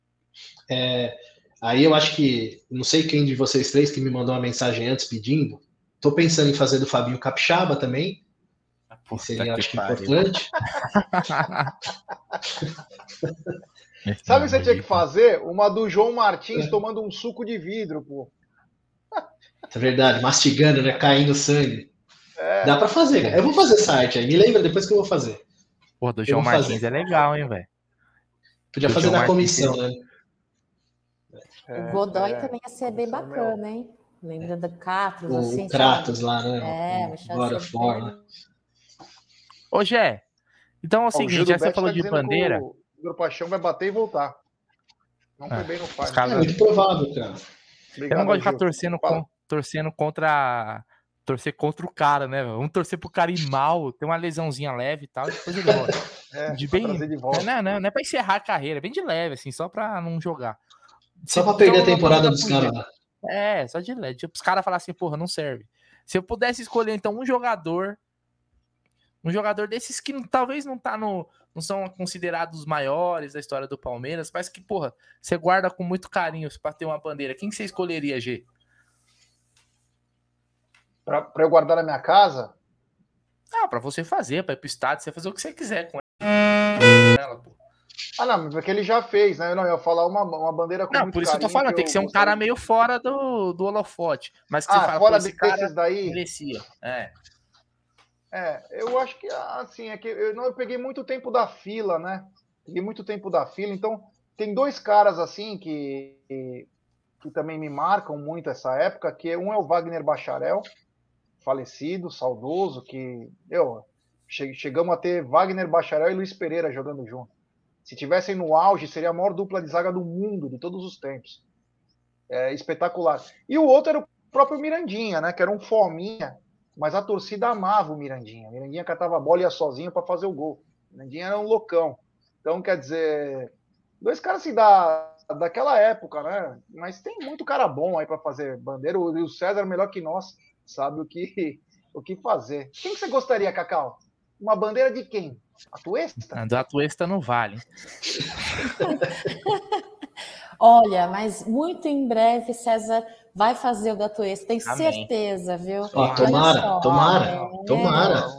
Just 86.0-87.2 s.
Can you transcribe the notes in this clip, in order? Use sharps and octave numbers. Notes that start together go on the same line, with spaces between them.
G#3
A#2 B4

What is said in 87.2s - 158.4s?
ela, pô. Ah, não, mas porque ele já fez, né? Eu não eu ia falar uma, uma bandeira com Não, por isso que eu tô falando, tem que ser um cara meio fora do, do holofote. Mas que você Ah, fala, fora de- cara desses daí. merecia. É. É, eu acho que assim, é que eu, não, eu peguei muito tempo da fila, né? Peguei muito tempo da fila, então tem dois caras assim que, que, que também me marcam muito essa época, que um é o Wagner Bacharel, falecido, saudoso, que eu che- chegamos a ter Wagner Bacharel e Luiz Pereira jogando junto. Se tivessem no auge, seria a maior dupla de zaga do mundo, de todos os tempos. É espetacular. E o outro era o próprio Mirandinha, né? Que era um fominha, mas a torcida amava o Mirandinha. O Mirandinha catava a bola e ia sozinho para fazer o gol. O Mirandinha era um loucão. Então, quer dizer, dois caras assim da, daquela época, né? Mas tem muito cara bom aí para fazer bandeira. O, o César, melhor que nós, sabe o que, o que fazer. Quem que você gostaria, Cacau? Uma bandeira de quem? A Tuesta? A do Atuesta não vale. Olha, mas muito em breve César vai fazer o tenho Amém. certeza, viu? Ó, Olha tomara, só, tomara, é, tomara.